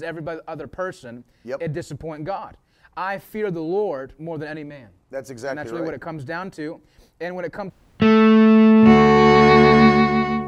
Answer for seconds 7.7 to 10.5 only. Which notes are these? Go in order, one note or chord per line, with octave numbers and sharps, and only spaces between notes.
A3
D2 F#4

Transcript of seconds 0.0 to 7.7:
every other person Yep. and disappoint God. I fear the Lord more than any man. That's exactly And that's really what it comes down to. And when it comes